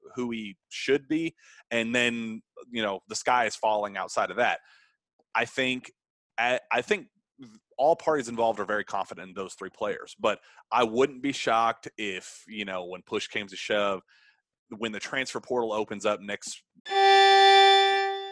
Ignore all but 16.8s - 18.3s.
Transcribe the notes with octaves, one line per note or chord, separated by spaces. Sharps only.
G4 A6